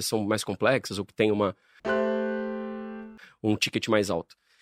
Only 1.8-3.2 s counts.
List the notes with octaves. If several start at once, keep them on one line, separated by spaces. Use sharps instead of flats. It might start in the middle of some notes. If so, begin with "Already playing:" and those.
A3 G4 C5 F#6